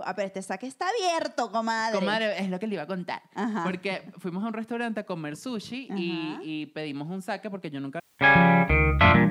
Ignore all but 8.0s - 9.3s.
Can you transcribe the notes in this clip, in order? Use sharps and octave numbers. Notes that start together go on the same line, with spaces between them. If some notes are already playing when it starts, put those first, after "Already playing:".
C#3 G3 G#5
F3
C#2 D#3
F2 A2 D4 F4 E5
A#2 E3 G3 D4